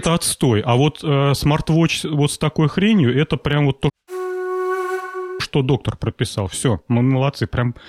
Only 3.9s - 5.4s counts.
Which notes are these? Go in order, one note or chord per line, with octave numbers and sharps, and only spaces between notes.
F#4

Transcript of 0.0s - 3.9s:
это отстой, а вот э, smart watch вот с такой хренью, это прям вот то,